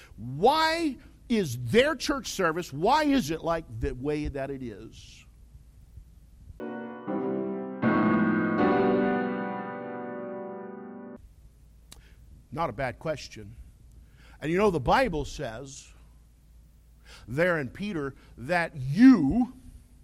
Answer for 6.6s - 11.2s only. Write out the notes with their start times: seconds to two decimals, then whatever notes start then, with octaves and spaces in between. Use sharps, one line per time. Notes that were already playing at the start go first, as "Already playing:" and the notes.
Already playing: A#3 D4 F#4 B4
7.07 G3 C4 E4
7.82 A2 F3 G#3 B3 D#4
8.58 G3 B3 D4 F#4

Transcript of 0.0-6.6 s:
Why is their church service, why is it like the way that it is?